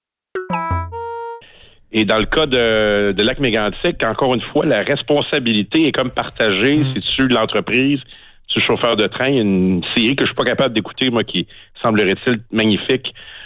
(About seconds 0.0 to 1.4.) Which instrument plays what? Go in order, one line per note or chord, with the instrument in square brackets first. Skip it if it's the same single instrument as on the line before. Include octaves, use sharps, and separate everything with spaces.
[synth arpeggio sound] F#4 E6 F#6
[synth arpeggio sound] F3 G#5 [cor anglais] E4
[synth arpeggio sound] F2
[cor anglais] A#4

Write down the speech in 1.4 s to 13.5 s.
Et dans le cas de, de Lac Mégantic, encore une fois, la responsabilité est comme partagée. C'est-tu l'entreprise, c'est le chauffeur de train, une série que je suis pas capable d'écouter, moi, qui semblerait-il magnifique,